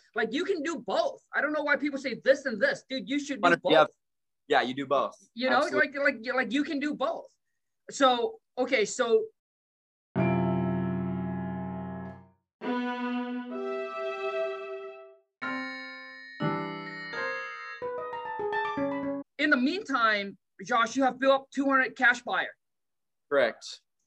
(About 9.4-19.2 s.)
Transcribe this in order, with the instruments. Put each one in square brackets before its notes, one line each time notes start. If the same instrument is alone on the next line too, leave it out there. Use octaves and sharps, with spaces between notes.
[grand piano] F#2 C3 E4 F4 D7
[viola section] B3
G4 E5
[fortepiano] C4 F6 [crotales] A6 A#6 C#7
[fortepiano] E3 G3 D4 [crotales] E6 C7
[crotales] A#6
[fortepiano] A#4 C5 [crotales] D#6 G#6
[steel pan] B4
D#5
A#5
A5
G#4
A5
D6
C#4
B5
C#4